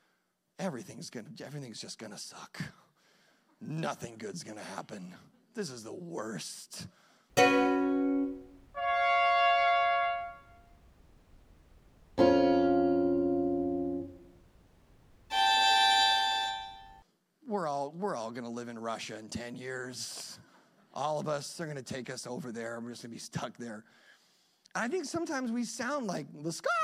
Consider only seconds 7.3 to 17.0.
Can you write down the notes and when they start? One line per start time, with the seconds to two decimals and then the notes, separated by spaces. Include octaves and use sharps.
7.37 C#4 F#4 B4
8.77 C#5 F5
12.18 F2 C#4 F4
15.32 G5 A5